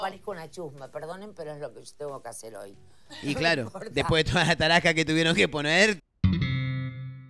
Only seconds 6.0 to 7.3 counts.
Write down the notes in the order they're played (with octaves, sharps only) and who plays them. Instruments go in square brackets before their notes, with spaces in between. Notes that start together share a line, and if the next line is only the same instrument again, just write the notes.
[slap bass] F#2
E3
C3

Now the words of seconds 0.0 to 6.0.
parezco una chusma, perdonen, pero es lo que yo tengo que hacer hoy. Y No claro, importa. después de toda la taraca que tuvieron que poner,